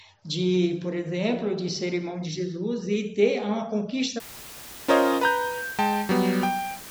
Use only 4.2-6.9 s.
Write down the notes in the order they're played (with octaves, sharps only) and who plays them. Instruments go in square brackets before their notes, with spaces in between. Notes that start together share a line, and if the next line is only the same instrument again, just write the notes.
[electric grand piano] C#4 F4 A#4 C5 C#5 D#5
B4 A#5 G6
G#3 G5 A5
F#3 G3 B3
G5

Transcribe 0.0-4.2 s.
de, por exemplo, de ser irmão de Jesus e ter uma conquista